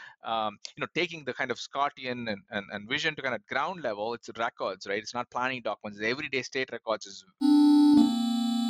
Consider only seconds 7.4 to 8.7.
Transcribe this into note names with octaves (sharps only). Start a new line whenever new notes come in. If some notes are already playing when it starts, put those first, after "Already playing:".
Already playing: C4 D4
A#3 C4